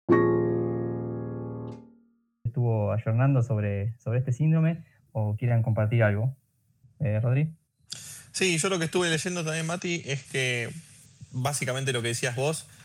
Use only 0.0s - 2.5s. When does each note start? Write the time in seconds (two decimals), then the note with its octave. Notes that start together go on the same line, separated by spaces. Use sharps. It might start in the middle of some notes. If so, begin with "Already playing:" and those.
0.09 D#1 F3 F4 G#4 C#6 A#6